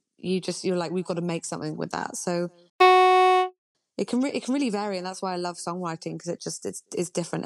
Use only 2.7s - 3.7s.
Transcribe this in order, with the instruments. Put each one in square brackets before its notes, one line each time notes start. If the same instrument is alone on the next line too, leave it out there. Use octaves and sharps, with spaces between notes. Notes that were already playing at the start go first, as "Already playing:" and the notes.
[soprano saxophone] F#4